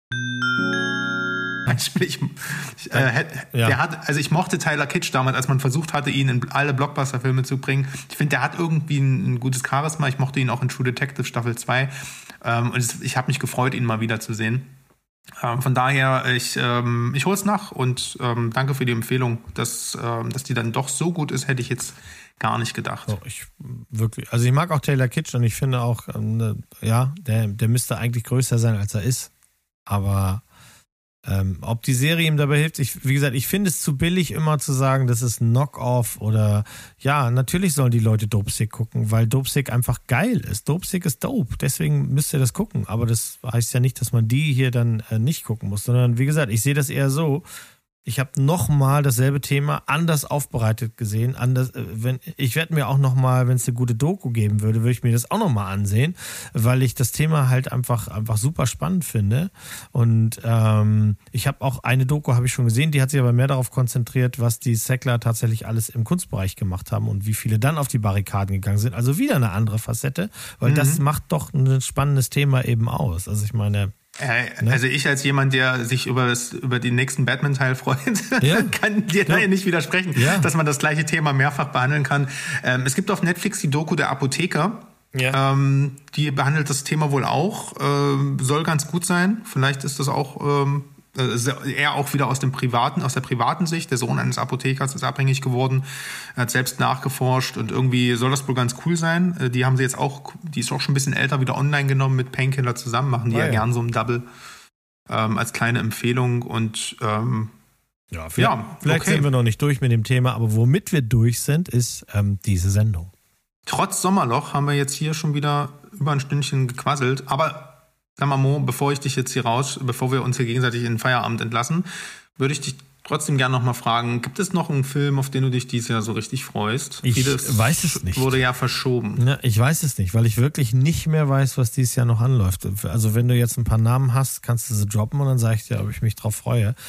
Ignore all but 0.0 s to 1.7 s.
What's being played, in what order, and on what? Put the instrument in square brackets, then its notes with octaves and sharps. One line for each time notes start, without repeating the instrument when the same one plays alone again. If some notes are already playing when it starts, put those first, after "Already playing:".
[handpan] B2 [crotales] G6
[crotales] F6
[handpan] F#3 A3 C#4 F#4
[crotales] G#6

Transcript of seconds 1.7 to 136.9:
Zum Beispiel. Ich, ich, äh, ja. Der hat, also ich mochte Tyler Kitsch damals, als man versucht hatte, ihn in alle Blockbuster-Filme zu bringen. Ich finde, der hat irgendwie ein, ein, gutes Charisma. Ich mochte ihn auch in True Detective Staffel 2. Ähm, und ich habe mich gefreut, ihn mal wieder zu sehen. Ähm, von daher, ich, ähm, ich hole es nach und ähm, danke für die Empfehlung, dass, ähm, dass die dann doch so gut ist, hätte ich jetzt gar nicht gedacht. So, ich wirklich, also ich mag auch Taylor Kitsch und ich finde auch, ähm, ja, der, der müsste eigentlich größer sein, als er ist. Aber ähm, ob die Serie ihm dabei hilft, ich, wie gesagt, ich finde es zu billig, immer zu sagen, das ist ein Knock-off oder ja, natürlich sollen die Leute Dopesick gucken, weil Dopesick einfach geil ist. Dopesick ist dope, deswegen müsst ihr das gucken. Aber das heißt ja nicht, dass man die hier dann äh, nicht gucken muss, sondern wie gesagt, ich sehe das eher so, ich habe nochmal dasselbe Thema anders aufbereitet gesehen. Anders, äh, wenn, ich werde mir auch nochmal, wenn es eine gute Doku geben würde, würde ich mir das auch nochmal ansehen, weil ich das Thema halt einfach, einfach super spannend finde. Und ähm, ich habe auch eine Doku, habe ich schon gesehen, die hat sich aber mehr darauf konzentriert, was die Sackler tatsächlich alles im Kunstbereich gemacht haben und wie viele dann auf die Barrikaden gegangen sind. Also wieder eine andere Facette, weil mhm. das macht doch ein spannendes Thema eben aus. Also ich meine, ne? Also ich als jemand, der sich über, das, über den nächsten Batman-Teil freut, ja. kann dir ja. nicht widersprechen, ja. dass man das gleiche Thema mehrfach behandeln kann. Ähm, es gibt auf Netflix die Doku der Apotheker. Ja. Ähm, die behandelt das Thema wohl auch. Ähm, soll ganz gut sein. Vielleicht ist das auch ähm, äh, er auch wieder aus dem privaten, aus der privaten Sicht. Der Sohn eines Apothekers ist abhängig geworden, er hat selbst nachgeforscht und irgendwie soll das wohl ganz cool sein. Äh, die haben sie jetzt auch, die ist auch schon ein bisschen älter, wieder online genommen mit Painkiller zusammen, machen die oh, ja, ja gern so ein Double ähm, als kleine Empfehlung und ähm, Ja, vielleicht, Ja, vielleicht okay. sind wir noch nicht durch mit dem Thema, aber womit wir durch sind, ist ähm, diese Sendung. Trotz Sommerloch haben wir jetzt hier schon wieder über ein Stündchen gequasselt. Aber sag mal, Mo, bevor ich dich jetzt hier raus, bevor wir uns hier gegenseitig in den Feierabend entlassen, würde ich dich trotzdem gerne noch mal fragen, gibt es noch einen Film, auf den du dich dieses Jahr so richtig freust? Ich Vieles weiß es nicht. Wurde ja verschoben. Ja, ich weiß es nicht, weil ich wirklich nicht mehr weiß, was dieses Jahr noch anläuft. Also wenn du jetzt ein paar Namen hast, kannst du sie droppen und dann sage ich dir, ob ich mich drauf freue.